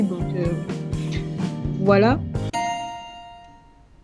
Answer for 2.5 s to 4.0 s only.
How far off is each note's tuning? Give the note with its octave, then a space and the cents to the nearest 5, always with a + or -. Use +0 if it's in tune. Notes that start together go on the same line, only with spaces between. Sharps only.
F5 +0 A#5 +0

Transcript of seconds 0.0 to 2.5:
Donc, euh, voilà.